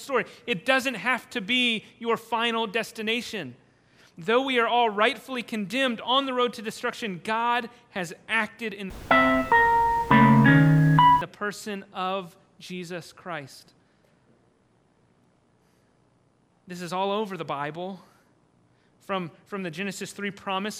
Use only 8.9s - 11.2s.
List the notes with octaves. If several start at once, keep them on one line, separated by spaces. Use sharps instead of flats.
C4 E5
A#4
C#3 A3 A#3 B5
D#3 C#4
B5